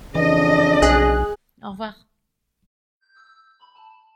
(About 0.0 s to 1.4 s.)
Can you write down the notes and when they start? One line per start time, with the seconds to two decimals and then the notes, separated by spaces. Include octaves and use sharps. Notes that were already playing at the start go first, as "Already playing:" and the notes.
0.15 F2 C#3 E3 D4 D#5
0.82 B1 G#4 F#6